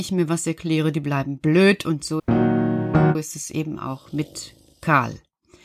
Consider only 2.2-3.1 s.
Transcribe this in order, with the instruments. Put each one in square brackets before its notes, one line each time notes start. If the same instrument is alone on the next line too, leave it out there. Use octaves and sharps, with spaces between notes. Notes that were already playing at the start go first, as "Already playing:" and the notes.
[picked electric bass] A#2 [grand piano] D#3 F#3 D#4 F#4
[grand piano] A#2 F#3 D#4 F#4 [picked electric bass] D#3